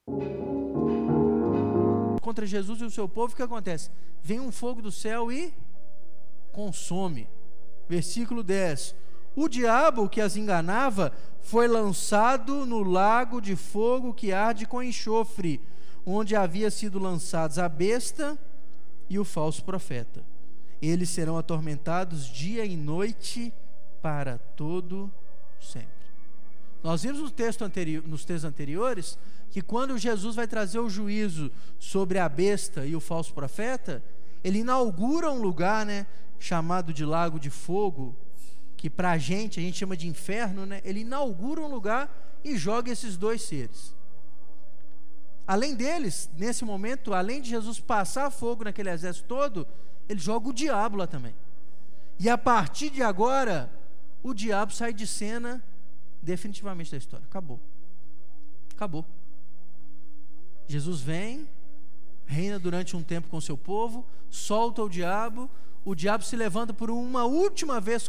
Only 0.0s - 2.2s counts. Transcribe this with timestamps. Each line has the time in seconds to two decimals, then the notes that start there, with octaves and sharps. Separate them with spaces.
0.07 C#2 C#3 G3 C#4
0.40 C#2 C#3 G3 C#4
0.74 D#2 D#3 A#3 F4 G#4
1.08 D#2 D#3 A#3 F4 G#4
1.41 G#2 F3 A#3 C#4 F4
1.74 G#2 F3 A#3 C#4 F4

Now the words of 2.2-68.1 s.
contra Jesus e o seu povo, o que acontece? Vem um fogo do céu e consome. Versículo 10: o diabo que as enganava foi lançado no lago de fogo que arde com enxofre, onde havia sido lançados a besta e o falso profeta. Eles serão atormentados dia e noite para todo sempre. Nós vimos no texto anterior, nos textos anteriores que quando Jesus vai trazer o juízo sobre a besta e o falso profeta, ele inaugura um lugar, né, chamado de lago de fogo, que para a gente, a gente chama de inferno, né? ele inaugura um lugar e joga esses dois seres. Além deles, nesse momento, além de Jesus passar fogo naquele exército todo, ele joga o diabo lá também. E a partir de agora, o diabo sai de cena definitivamente da história. Acabou. Acabou. Jesus vem, reina durante um tempo com seu povo, solta o diabo, o diabo se levanta por uma última vez